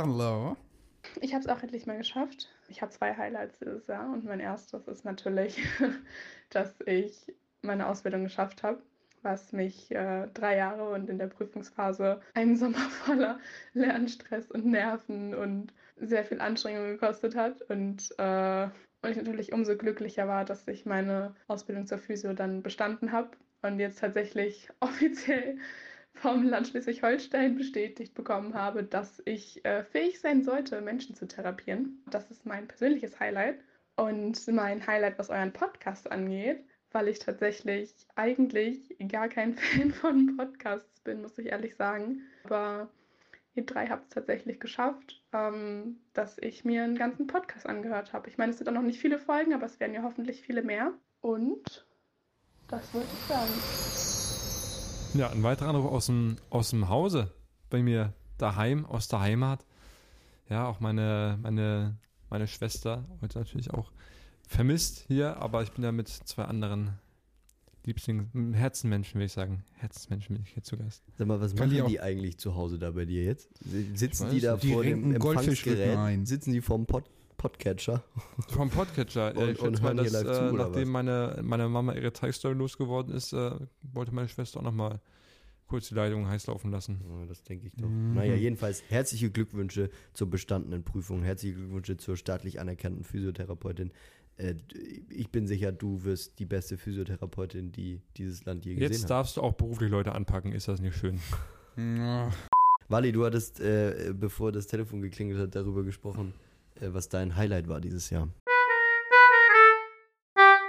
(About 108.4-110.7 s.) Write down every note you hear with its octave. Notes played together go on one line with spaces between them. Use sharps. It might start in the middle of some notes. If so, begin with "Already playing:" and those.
B4
A#4
B4
A#4
G#4
A4
G4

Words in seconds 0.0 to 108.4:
Hallo. ich habe es auch endlich mal geschafft. Ich habe zwei Highlights dieses Jahr und mein erstes ist natürlich, dass ich meine Ausbildung geschafft habe, was mich äh, drei Jahre und in der Prüfungsphase einen Sommer voller Lernstress und Nerven und sehr viel Anstrengung gekostet hat. Und, äh, und ich natürlich umso glücklicher war, dass ich meine Ausbildung zur Physio dann bestanden habe und jetzt tatsächlich offiziell vom Land Schleswig-Holstein bestätigt bekommen habe, dass ich äh, fähig sein sollte, Menschen zu therapieren. Das ist mein persönliches Highlight. Und mein Highlight, was euren Podcast angeht, weil ich tatsächlich eigentlich gar kein Fan von Podcasts bin, muss ich ehrlich sagen. Aber ihr drei habt es tatsächlich geschafft, ähm, dass ich mir einen ganzen Podcast angehört habe. Ich meine, es sind auch noch nicht viele Folgen, aber es werden ja hoffentlich viele mehr. Und das wollte ich sagen. Ja, ein weiterer Anruf aus dem, aus dem Hause bei mir daheim, aus der Heimat. Ja, auch meine, meine, meine Schwester heute natürlich auch vermisst hier, aber ich bin ja mit zwei anderen Liebling, Herzenmenschen, will ich sagen. Herzensmenschen bin ich hier zu Gast. Sag mal, was Kann machen die eigentlich zu Hause da bei dir jetzt? Sitzen die da. Die vor dem Empfangsgerät? ein. Sitzen die vorm Pod Podcatcher? Vom Podcatcher. Und- ich und schätze mal, hören hier dass, live zu, äh, oder nachdem meine, meine Mama ihre Teigstory losgeworden ist, äh, wollte meine Schwester auch nochmal kurz die Leitung heiß laufen lassen. Ja, das denke ich doch. Naja, jedenfalls herzliche Glückwünsche zur bestandenen Prüfung. Herzliche Glückwünsche zur staatlich anerkannten Physiotherapeutin. Äh, ich bin sicher, du wirst die beste Physiotherapeutin, die dieses Land je gesehen Jetzt hat. darfst du auch beruflich Leute anpacken, ist das nicht schön? Wally, du hattest, äh, bevor das Telefon geklingelt hat, darüber gesprochen, äh, was dein Highlight war dieses Jahr.